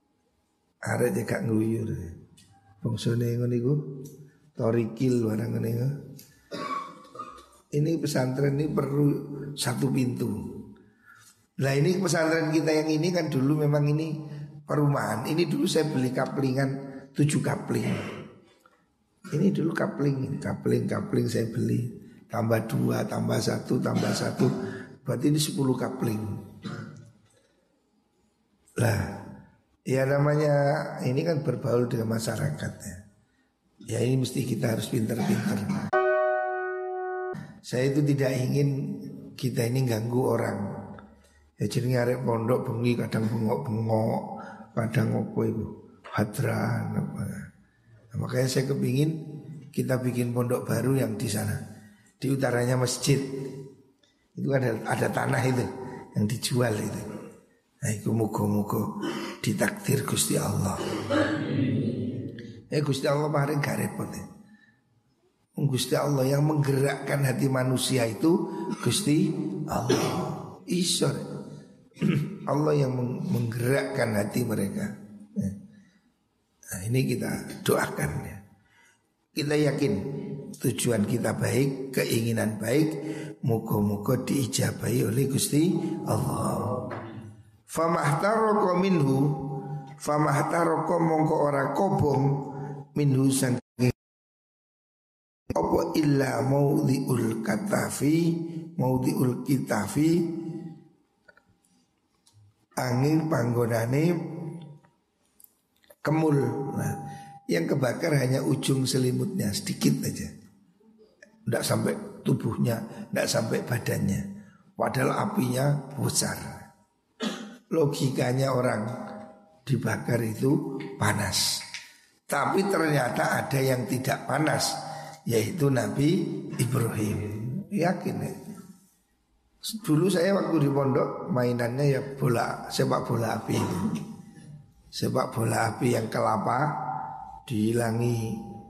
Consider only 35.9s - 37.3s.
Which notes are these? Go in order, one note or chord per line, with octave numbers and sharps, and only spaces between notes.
F#4 D#5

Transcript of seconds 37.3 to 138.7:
Saya itu tidak ingin kita ini ganggu orang. Ya jadi ngarep pondok bengi kadang bengok-bengok, kadang opo itu hadran apa. Nah, makanya saya kepingin kita bikin pondok baru yang di sana. Di utaranya masjid. Itu ada ada tanah itu yang dijual itu. Nah, itu mugo-mugo ditakdir Gusti Allah. Eh Gusti Allah paling gak repot ya. Gusti Allah yang menggerakkan hati manusia itu Gusti Allah. Isor. Allah yang menggerakkan hati mereka. Ya. Nah, ini kita doakan ya. Kita yakin tujuan kita baik, keinginan baik, muka-muka diijabahi oleh Gusti Allah. Famahtaroko minhu Famahtaroko mongko ora kobong Minhu sangking Apa illa maudhi'ul katafi Maudhi'ul kitafi Angin panggonane Kemul Nah yang kebakar hanya ujung selimutnya sedikit aja Tidak sampai tubuhnya, tidak sampai badannya Padahal apinya besar logikanya orang dibakar itu panas. Tapi ternyata ada yang tidak panas yaitu Nabi Ibrahim. Yakin ya? Dulu saya waktu di pondok mainannya ya bola sepak bola api. Sepak bola api yang kelapa dihilangi